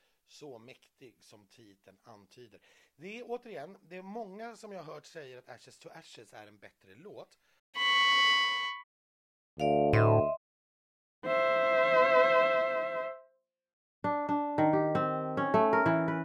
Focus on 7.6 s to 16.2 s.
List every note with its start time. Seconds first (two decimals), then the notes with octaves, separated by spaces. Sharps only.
7.77 B5 C#6
9.60 D2 D5 F5
9.93 A2 D#5 E5 C6
11.26 C5 E5
14.04 D4
14.29 D4
14.58 D#3
14.73 G4
14.95 C4
15.37 C#4
15.54 A3
15.73 A#4
15.86 E3
16.08 B4